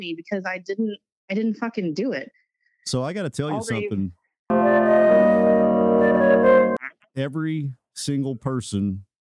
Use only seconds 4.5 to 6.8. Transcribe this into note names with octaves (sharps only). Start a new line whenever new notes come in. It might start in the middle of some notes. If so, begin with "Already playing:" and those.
Already playing: C3 F3 A3
D5
D#5
F#2 D#3 G3 A#3
D5
D5
C#5
C5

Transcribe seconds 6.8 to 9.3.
Every single person